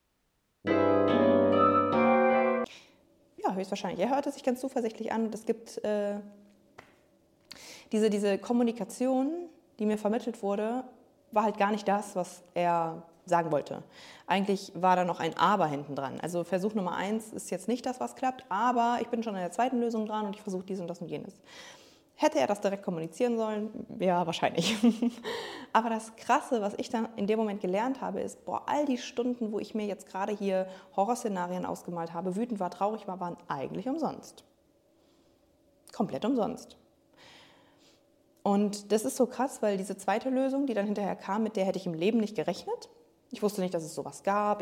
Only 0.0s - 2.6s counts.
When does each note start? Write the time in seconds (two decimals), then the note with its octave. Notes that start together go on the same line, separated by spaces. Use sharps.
0.67 G2 E4 G#4 B4 C5 E5
1.08 A#3 B3 D#4 C#5
1.52 D5 D#6 E6
1.92 A#3 F#4 C5 G5
2.29 B4 D5 E5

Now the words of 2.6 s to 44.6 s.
Ja, höchstwahrscheinlich. Er hörte sich ganz zuversichtlich an und es gibt äh, diese, diese Kommunikation, die mir vermittelt wurde, war halt gar nicht das, was er sagen wollte. Eigentlich war da noch ein Aber hinten dran. Also Versuch Nummer eins ist jetzt nicht das, was klappt, aber ich bin schon an der zweiten Lösung dran und ich versuche dies und das und jenes. Hätte er das direkt kommunizieren sollen? Ja, wahrscheinlich. aber das Krasse, was ich dann in dem Moment gelernt habe, ist, boah, all die Stunden, wo ich mir jetzt gerade hier Horrorszenarien ausgemalt habe, wütend war, traurig war, waren eigentlich umsonst. Komplett umsonst. Und das ist so krass, weil diese zweite Lösung, die dann hinterher kam, mit der hätte ich im Leben nicht gerechnet. Ich wusste nicht, dass es sowas gab.